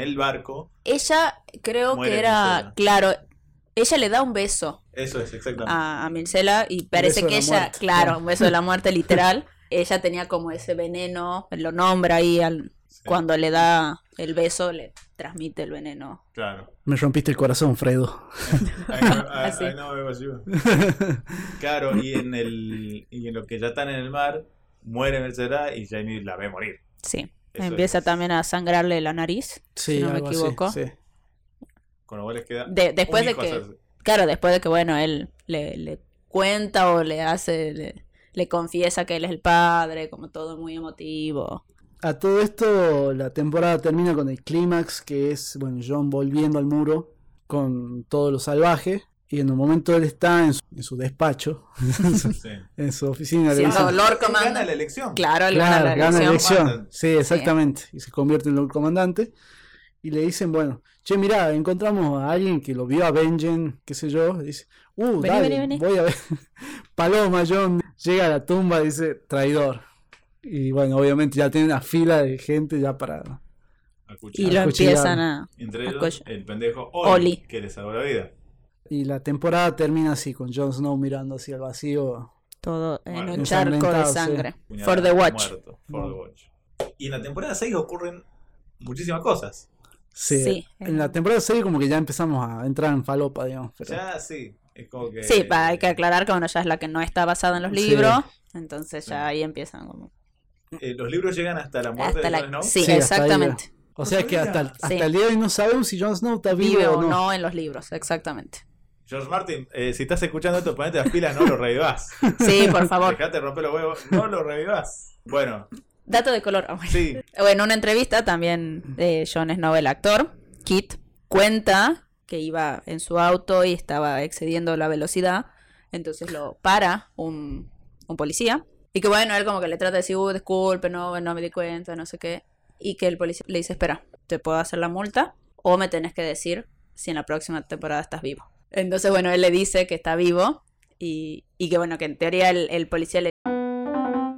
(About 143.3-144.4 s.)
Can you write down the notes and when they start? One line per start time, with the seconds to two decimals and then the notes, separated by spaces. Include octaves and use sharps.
143.46 B3
143.86 D4
143.94 C4
144.05 B3
144.14 C4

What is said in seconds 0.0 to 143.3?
el barco, Ella creo que era, claro, ella le da un beso eso es exactamente. a, a Myrcella y parece que la ella, muerte. claro, un beso de la muerte literal, ella tenía como ese veneno, lo nombra ahí al, Sí, cuando le da el beso, le transmite el veneno. Claro. Me rompiste el corazón, Fredo. I know, I- Así. I know it was you. Claro, y en el y en lo que ya están en el mar, muere Mercera y Jamie la ve morir. Sí, Eso empieza es. también a sangrarle la nariz. Sí, si no me algo así, equivoco. sí. Con lo cual les queda De- después un de que- hacerse. Claro, después de que, bueno, él le, le cuenta o le hace, le, le confiesa que él es el padre, como todo muy emotivo. A todo esto, la temporada termina con el clímax, que es, bueno, John volviendo al muro con todo lo salvaje. Y en un momento él está en su, en su despacho, Sí. en su oficina. Él gana la elección. Claro, él Claro, gana la gana la elección. Comandante. Sí, exactamente. Y se convierte en Lord Comandante. Y le dicen, bueno, che, mirá, encontramos a alguien que lo vio a Benjen, qué sé yo. y dice, uh, Vení, dale, vení, vení. voy a ver. Paloma, John, llega a la tumba y dice, traidor. Y bueno, obviamente ya tiene una fila de gente ya para... Y lo empiezan a... Entre a ellos, el pendejo Oli, Oli. que le salvó la vida. Y la temporada termina así, con Jon Snow mirando hacia el vacío. Todo en Bueno, un charco de sí. sangre. For the watch. muerto, for the watch. Y en la temporada 6 ocurren muchísimas cosas. Sí, Sí. en la temporada 6 como que ya empezamos a entrar en falopa, digamos. Pero... Ya sí, es como que... Sí, hay que aclarar que bueno, ya es la que no está basada en los Sí. libros. Entonces ya Sí. ahí empiezan como... eh, los libros llegan hasta la muerte Hasta de la... Jon Snow. Sí, exactamente. O sea No que hasta, hasta Sí. el día de hoy no sabemos si Jon Snow está vivo, Vive o no. no en los libros, exactamente. George Martin, eh, si estás escuchando esto, ponete las pilas, no lo revivás. Sí, por favor. Dejate romper los huevos, no lo revivás. Bueno, Dato de color. Bueno. sí, Bueno, en una entrevista también de Jon Snow, el actor, Kit, cuenta que iba en su auto y estaba excediendo la velocidad. Entonces lo para un, un policía. Y que bueno, él como que le trata de decir, uh, disculpe, no, no me di cuenta, no sé qué. Y que el policía le dice, espera, te puedo hacer la multa o me tenés que decir si en la próxima temporada estás vivo. Entonces, bueno, él le dice que está vivo y, y que bueno, que en teoría el, el policía le